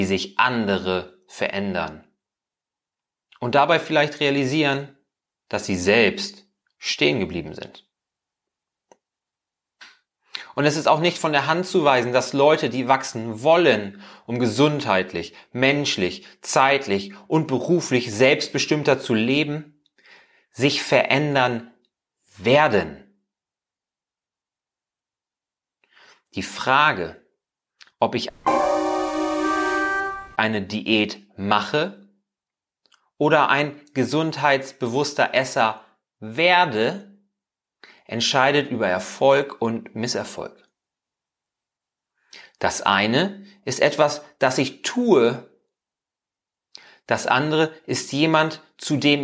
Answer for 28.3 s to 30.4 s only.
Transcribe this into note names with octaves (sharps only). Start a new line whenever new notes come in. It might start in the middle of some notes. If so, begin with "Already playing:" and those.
D#4 F#4 C#5 D5 G5 C6
G4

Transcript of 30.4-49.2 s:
eine Diät mache oder ein gesundheitsbewusster Esser werde, entscheidet über Erfolg und Misserfolg. Das eine ist etwas, das ich tue. Das andere ist jemand, zu dem